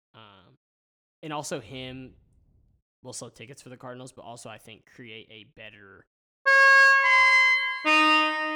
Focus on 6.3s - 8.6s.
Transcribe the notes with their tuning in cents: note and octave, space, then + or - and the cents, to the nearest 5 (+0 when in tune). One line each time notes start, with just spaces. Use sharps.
C#5 -30
C6 -30
D#4 -15